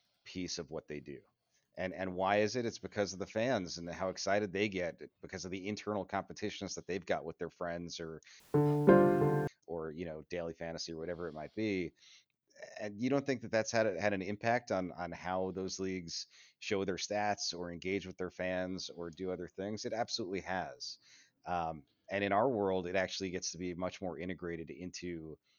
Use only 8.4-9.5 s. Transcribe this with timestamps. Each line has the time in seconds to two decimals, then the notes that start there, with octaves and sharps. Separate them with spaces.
8.54 D3
8.87 G3 D4 F4 C5
9.21 D3